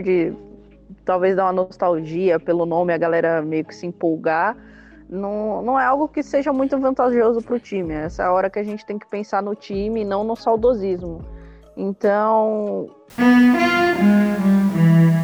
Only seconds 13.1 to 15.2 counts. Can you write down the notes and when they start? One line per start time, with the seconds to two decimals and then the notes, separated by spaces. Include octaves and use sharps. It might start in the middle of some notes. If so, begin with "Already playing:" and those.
13.20 B3
13.59 F4
14.00 G#3
14.41 G3
14.74 E3